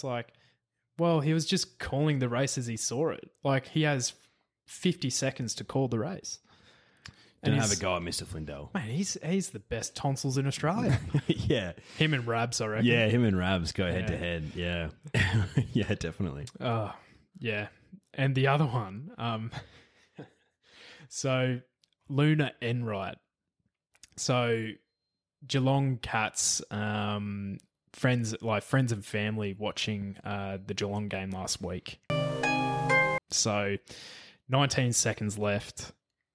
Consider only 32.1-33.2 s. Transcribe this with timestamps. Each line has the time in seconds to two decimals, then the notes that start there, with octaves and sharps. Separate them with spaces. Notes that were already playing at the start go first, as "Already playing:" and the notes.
Already playing: C3 D#3 D5
32.43 G#5
32.90 D#3 G3 C5